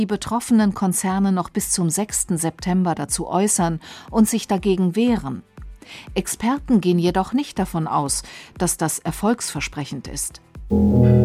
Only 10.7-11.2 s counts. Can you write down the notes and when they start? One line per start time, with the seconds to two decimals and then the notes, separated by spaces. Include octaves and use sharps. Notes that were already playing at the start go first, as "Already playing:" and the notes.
Already playing: E1
10.92 B2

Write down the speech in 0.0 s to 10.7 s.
betroffenen Konzerne noch bis zum 6. September dazu äußern und sich dagegen wehren. Experten gehen jedoch nicht davon aus, dass das erfolgsversprechend ist.